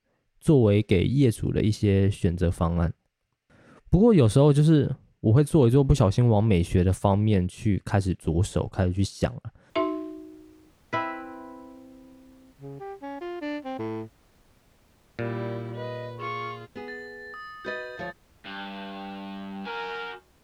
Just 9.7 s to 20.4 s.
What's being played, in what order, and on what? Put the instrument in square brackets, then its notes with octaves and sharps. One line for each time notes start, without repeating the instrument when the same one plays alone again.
[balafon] D#4 F#4 E5 C6
[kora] C4 E4 B4
[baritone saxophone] C#3
G4
C#4
F4
D4
C4
A2
[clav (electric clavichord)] A#2 [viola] G3 E4
[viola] B4 [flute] D#5
[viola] F4 G#4 [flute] C#6
[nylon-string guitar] B3 G#4
[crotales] A6
D#6
[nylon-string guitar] F#4 B4 D#5 [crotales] G6 A6
[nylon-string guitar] D2 F3 C#5
[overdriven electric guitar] G2
[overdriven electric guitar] F#4 G#5 [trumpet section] A#4